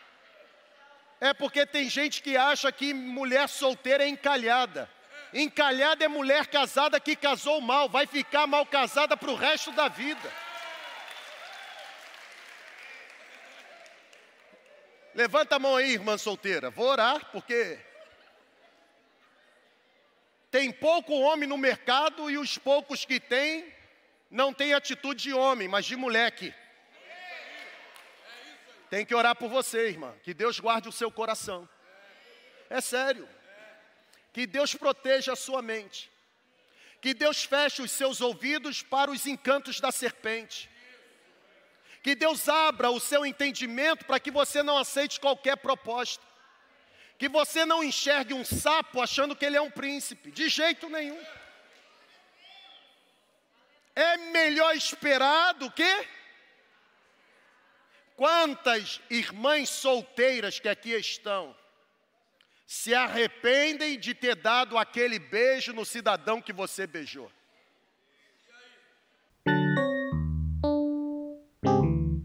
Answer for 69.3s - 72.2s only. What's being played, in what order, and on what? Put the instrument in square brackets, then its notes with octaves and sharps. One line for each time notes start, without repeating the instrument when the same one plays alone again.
[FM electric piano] D3 F#3 A5 F#6 A6 A#6
C4 C#5 A#6
D#2
D4
G#2 C#3 G#3 C4 G4 G#4
D2 E3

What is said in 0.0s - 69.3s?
É porque tem gente que acha que mulher solteira é encalhada. Encalhada é mulher casada que casou mal, vai ficar mal casada para o resto da vida. Levanta a mão aí, irmã solteira. Vou orar, porque tem pouco homem no mercado e os poucos que tem não tem atitude de homem, mas de moleque. Tem que orar por você, irmã. Que Deus guarde o seu coração. É sério. Que Deus proteja a sua mente. Que Deus feche os seus ouvidos para os encantos da serpente. Que Deus abra o seu entendimento para que você não aceite qualquer proposta que você não enxergue um sapo achando que ele é um príncipe, de jeito nenhum. É melhor esperar do que quantas irmãs solteiras que aqui estão se arrependem de ter dado aquele beijo no cidadão que você beijou.